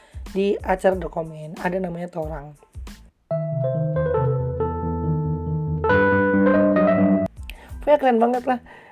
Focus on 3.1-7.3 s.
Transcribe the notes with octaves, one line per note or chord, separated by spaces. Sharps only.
D#3 E5
C3
C5
D#3
E2 C5
B4
C3 A4
B4
E2
E2 A4
E2
D#3
E2
D#3
E2
A4
G2 B4
G2
G2
C5
G2 D#5
F#3 D#5
E5
G2